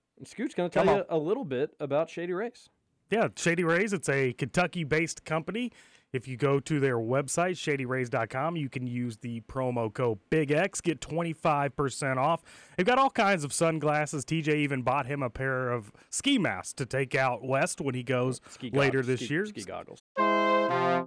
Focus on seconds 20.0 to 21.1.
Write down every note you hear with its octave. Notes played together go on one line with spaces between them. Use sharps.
G#3 E4 C5
C3 F3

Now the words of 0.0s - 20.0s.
And Scoot's going to tell Come you a little bit about Shady Rays. Yeah, Shady Rays, it's a Kentucky based company. If you go to their website, shadyrays.com, you can use the promo code BIGX, get 25% off. They've got all kinds of sunglasses. TJ even bought him a pair of ski masks to take out west when he goes Ski later gog- this ski- year. ski goggles.